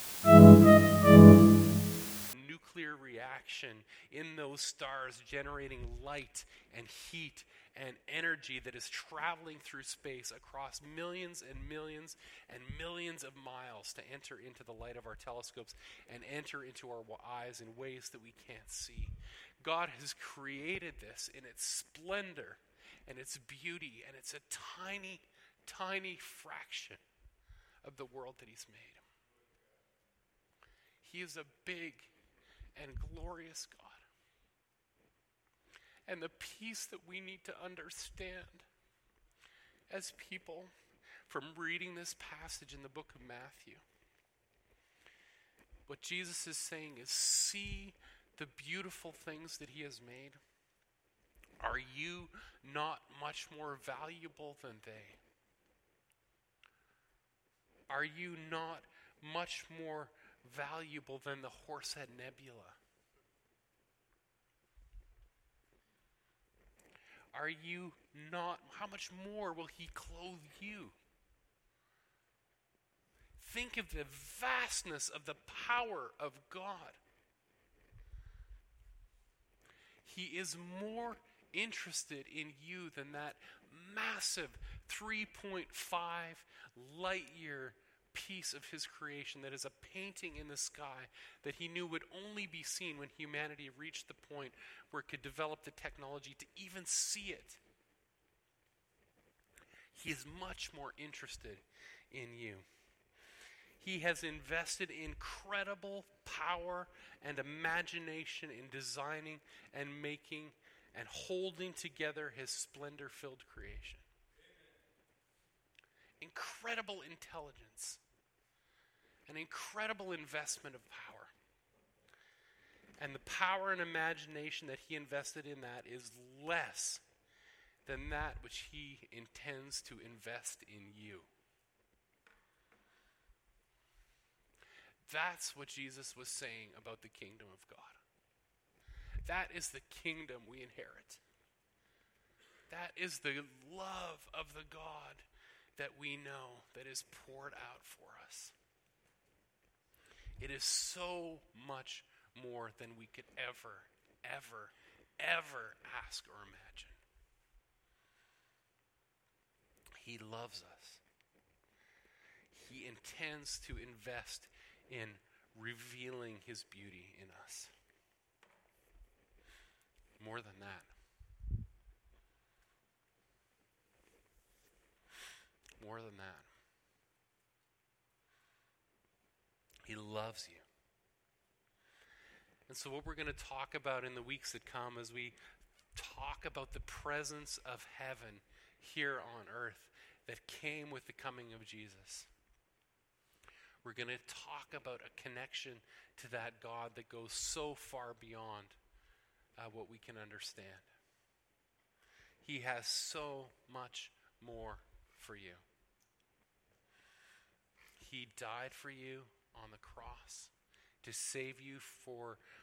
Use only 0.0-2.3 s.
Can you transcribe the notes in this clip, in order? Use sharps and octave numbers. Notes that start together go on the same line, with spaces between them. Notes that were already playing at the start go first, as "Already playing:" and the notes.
G2 E3 G#3 E5
D#5
G2 E3 G#3 D5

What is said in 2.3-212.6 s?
nuclear reaction in those stars, generating light and heat and energy that is traveling through space across millions and millions and millions of miles to enter into the light of our telescopes and enter into our eyes in ways that we can't see. God has created this in its splendor and its beauty, and it's a tiny, tiny fraction of the world that He's made. He is a big and glorious God. And the peace that we need to understand as people from reading this passage in the book of Matthew. What Jesus is saying is see the beautiful things that he has made. Are you not much more valuable than they? Are you not much more valuable than the Horsehead Nebula? Are you not? How much more will He clothe you? Think of the vastness of the power of God. He is more interested in you than that massive 3.5 light year piece of his creation that is a painting in the sky that he knew would only be seen when humanity reached the point where it could develop the technology to even see it. He is much more interested in you. He has invested incredible power and imagination in designing and making and holding together his splendor filled creation. Incredible intelligence an incredible investment of power. And the power and imagination that he invested in that is less than that which he intends to invest in you. That's what Jesus was saying about the kingdom of God. That is the kingdom we inherit. That is the love of the God that we know that is poured out for us. It is so much more than we could ever, ever, ever ask or imagine. He loves us. He intends to invest in revealing His beauty in us. More than that. More than that. He loves you. And so, what we're going to talk about in the weeks that come as we talk about the presence of heaven here on earth that came with the coming of Jesus. We're going to talk about a connection to that God that goes so far beyond uh, what we can understand. He has so much more for you. He died for you on the cross to save you for